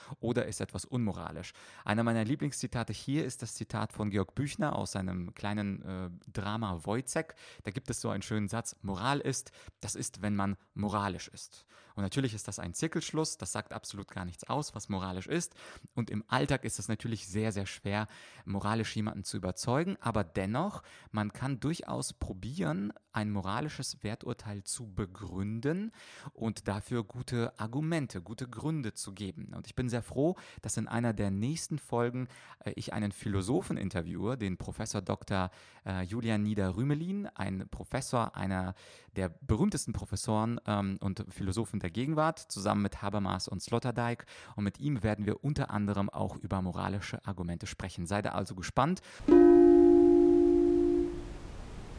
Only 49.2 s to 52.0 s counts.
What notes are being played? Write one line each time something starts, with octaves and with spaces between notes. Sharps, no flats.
D4 F4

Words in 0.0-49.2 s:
oder ist etwas unmoralisch. Einer meiner Lieblingszitate hier ist das Zitat von Georg Büchner aus seinem kleinen äh, Drama Wojcek. Da gibt es so einen schönen Satz, Moral ist, das ist, wenn man moralisch ist. Und natürlich ist das ein Zirkelschluss, das sagt absolut gar nichts aus, was moralisch ist. Und im Alltag ist es natürlich sehr, sehr schwer, moralisch jemanden zu überzeugen, aber dennoch, man kann durchaus probieren, ein moralisches Werturteil zu begründen und dafür gute Argumente, gute Gründe zu geben. Und ich bin sehr froh, dass in einer der nächsten Folgen äh, ich einen Philosophen interviewe, den Professor Dr. Äh, Julian Nieder-Rümelin, ein Professor, einer der berühmtesten Professoren ähm, und Philosophen der Gegenwart, zusammen mit Habermas und Sloterdijk. Und mit ihm werden wir unter anderem auch über moralische Argumente sprechen. Sei da also gespannt